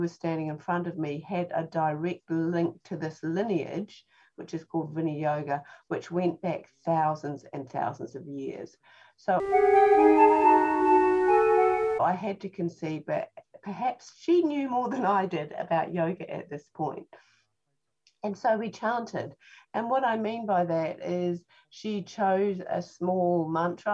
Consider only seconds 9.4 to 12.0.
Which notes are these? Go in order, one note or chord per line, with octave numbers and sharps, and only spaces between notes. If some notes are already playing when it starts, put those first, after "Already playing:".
Already playing: G4
G#4 F#5
G5
G5
D#4 G#5
A5
A#5
F#4 A5
F#4 A5
A4 G#5
F#5
A4